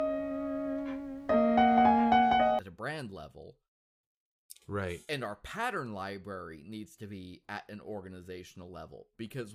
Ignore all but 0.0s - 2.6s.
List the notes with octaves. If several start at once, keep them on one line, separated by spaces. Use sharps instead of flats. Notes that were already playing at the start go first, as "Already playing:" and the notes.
Already playing: C#4 D#5
A#3 D#5
F#5
F#5
G#5
F#5
F#5
D#5